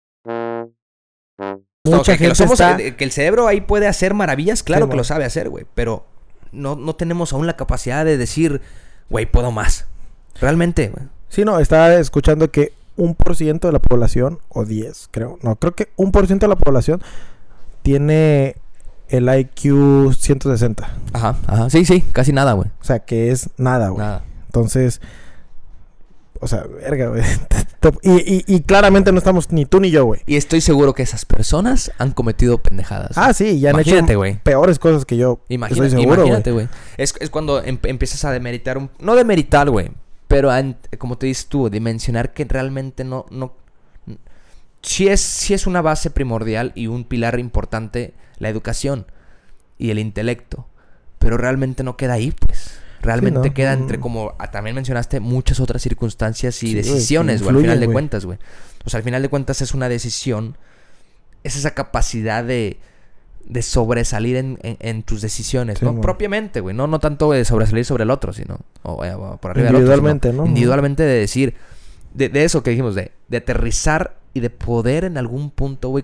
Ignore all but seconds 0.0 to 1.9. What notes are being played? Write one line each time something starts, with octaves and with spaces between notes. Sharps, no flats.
A#2
G2